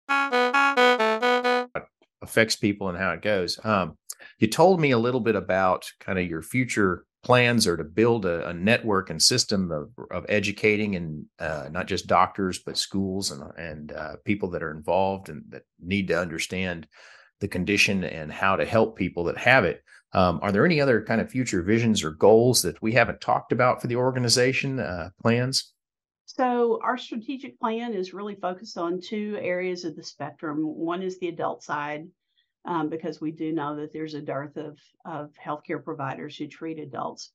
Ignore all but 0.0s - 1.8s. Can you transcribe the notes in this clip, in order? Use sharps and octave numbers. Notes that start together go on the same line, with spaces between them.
C#4
B3
C#4
B3
A3
B3
B3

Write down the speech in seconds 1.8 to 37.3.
it affects people and how it goes. Um, you told me a little bit about kind of your future plans or to build a, a network and system of, of educating and uh, not just doctors but schools and and uh, people that are involved and that need to understand the condition and how to help people that have it. Um, are there any other kind of future visions or goals that we haven't talked about for the organization uh, plans? So, our strategic plan is really focused on two areas of the spectrum. One is the adult side, um, because we do know that there's a dearth of, of healthcare providers who treat adults.